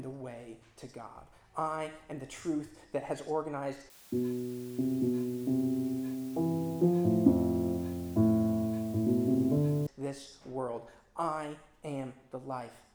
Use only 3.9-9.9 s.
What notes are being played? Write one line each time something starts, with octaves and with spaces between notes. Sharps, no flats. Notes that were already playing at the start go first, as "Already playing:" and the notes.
B2
C3
B2
C3
E3
F3
A2
F2
A2
A2
B2
C3
D3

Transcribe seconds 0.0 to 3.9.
the way to God. I am the truth that has organized